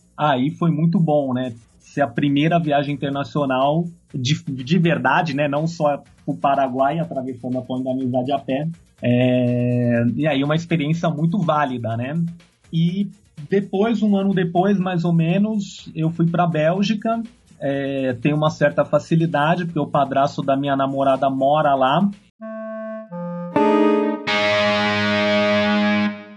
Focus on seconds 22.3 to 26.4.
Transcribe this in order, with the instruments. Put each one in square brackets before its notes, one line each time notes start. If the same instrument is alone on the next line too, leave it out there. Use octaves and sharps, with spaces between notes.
[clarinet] A3
F3
[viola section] A3 D#4 [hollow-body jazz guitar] D4 [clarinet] G#4
[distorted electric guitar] G#3 D#4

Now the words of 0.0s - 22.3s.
aí foi muito bom, né? Ser a primeira viagem internacional de, de verdade, né? Não só o Paraguai, atravessando a Ponte da Amizade a pé. É, e aí uma experiência muito válida, né? E depois, um ano depois, mais ou menos, eu fui para a Bélgica. É, uma certa facilidade, porque o padrasto da minha namorada mora lá.